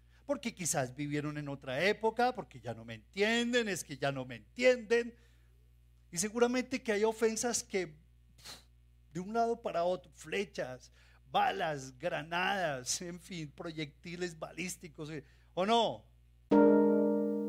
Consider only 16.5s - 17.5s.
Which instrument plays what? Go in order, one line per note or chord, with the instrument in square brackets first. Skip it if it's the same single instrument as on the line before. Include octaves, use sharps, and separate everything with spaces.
[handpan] G#3 D4 A#4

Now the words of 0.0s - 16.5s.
porque quizás vivieron en otra época, porque ya no me entienden, es que ya no me entienden. Y seguramente que hay ofensas que de un lado para otro, flechas, balas, granadas, en fin, proyectiles balísticos, eh, ¿o no?